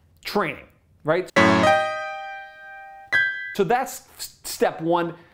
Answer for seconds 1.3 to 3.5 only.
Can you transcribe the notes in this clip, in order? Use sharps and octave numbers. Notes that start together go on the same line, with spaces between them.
F#2 A2 C#5 B6
D#5 G5
G6 G#6 B6